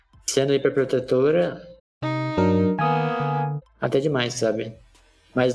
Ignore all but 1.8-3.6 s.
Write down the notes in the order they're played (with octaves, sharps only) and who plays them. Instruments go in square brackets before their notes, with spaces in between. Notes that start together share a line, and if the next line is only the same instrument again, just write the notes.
[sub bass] C3 [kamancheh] D#4
[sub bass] G2 [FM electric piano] F#3 D4 A#4
[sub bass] D#3 [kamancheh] A#3 B3 [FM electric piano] G#5 D#6
[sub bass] D3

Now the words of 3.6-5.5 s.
até demais, sabe? Mas